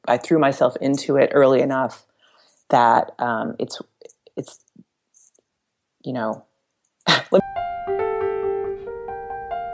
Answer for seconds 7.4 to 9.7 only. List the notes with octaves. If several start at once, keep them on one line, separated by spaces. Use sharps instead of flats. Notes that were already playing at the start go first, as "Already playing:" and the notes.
Already playing: G5
F5
G4
A4
G4
G4
G4
A#4
G5
G5
F5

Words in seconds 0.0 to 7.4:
I threw myself into it early enough that um, it's it's you know. let